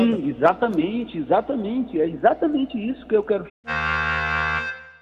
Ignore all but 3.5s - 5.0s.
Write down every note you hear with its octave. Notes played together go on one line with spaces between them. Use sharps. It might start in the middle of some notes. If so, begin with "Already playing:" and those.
D#2 D#3 A#3 C5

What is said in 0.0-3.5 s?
Sim, exatamente, exatamente. É exatamente isso que eu quero